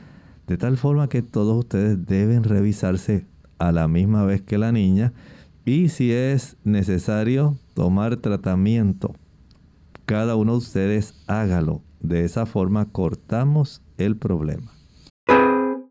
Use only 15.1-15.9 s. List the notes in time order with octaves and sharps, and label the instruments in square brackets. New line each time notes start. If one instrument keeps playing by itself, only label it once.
[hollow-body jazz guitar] C4 G#4 B4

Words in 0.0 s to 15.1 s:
De tal forma que todos ustedes deben revisarse a la misma vez que la niña y si es necesario tomar tratamiento, cada uno de ustedes hágalo. De esa forma cortamos el problema.